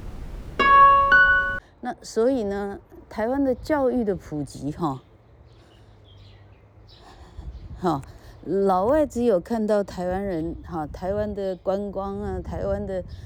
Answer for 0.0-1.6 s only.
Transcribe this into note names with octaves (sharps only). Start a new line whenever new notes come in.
C#5
F#6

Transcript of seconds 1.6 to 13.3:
那所以呢，台湾的教育的普及，哈，好。老外只有看到台湾人哈，台湾的观光啊，台湾的